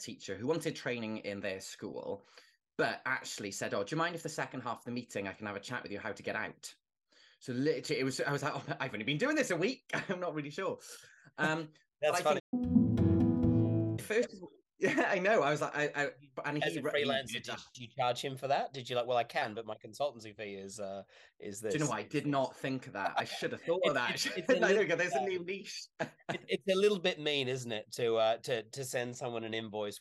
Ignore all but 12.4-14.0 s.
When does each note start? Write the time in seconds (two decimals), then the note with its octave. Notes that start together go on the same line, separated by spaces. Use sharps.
12.53 B3
12.63 F2
12.75 A2
12.97 F#2 E3
13.20 G#2 B3
13.43 A2 E3
13.65 E4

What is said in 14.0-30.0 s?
first, yeah, I know. I was like, I, I and as he, a freelancer, he did, did, you charge him for that? Did you like? Well, I can, but my consultancy fee is uh is this. Do you know? I did not think of that. I should have thought of that. It's, it's a little, there's a new niche. it, it's a little bit mean, isn't it, to uh to to send someone an invoice